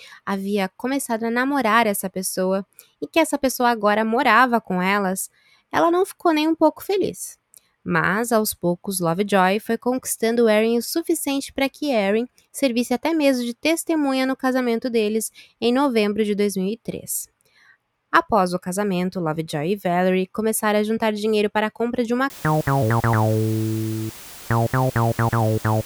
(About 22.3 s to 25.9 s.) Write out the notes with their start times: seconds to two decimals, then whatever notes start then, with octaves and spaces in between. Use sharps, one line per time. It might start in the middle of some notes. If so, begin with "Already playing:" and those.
22.45 D#3
22.67 C#3
22.82 A2
22.90 A#2
23.04 A#2
23.13 A2
24.50 A#2
24.73 C3
24.96 A#2
25.19 A#2
25.33 A#2
25.41 A2
25.65 A2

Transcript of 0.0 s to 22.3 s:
havia começado a namorar essa pessoa e que essa pessoa agora morava com elas, ela não ficou nem um pouco feliz. Mas, aos poucos, Lovejoy foi conquistando Erin o suficiente para que Erin servisse até mesmo de testemunha no casamento deles em novembro de 2003. Após o casamento, Lovejoy e Valerie começaram a juntar dinheiro para a compra de uma